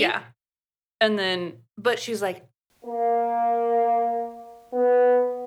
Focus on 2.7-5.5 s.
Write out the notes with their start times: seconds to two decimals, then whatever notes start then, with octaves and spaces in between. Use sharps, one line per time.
2.85 A#3
4.73 B3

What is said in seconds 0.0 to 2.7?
Yeah. And then, but she's like,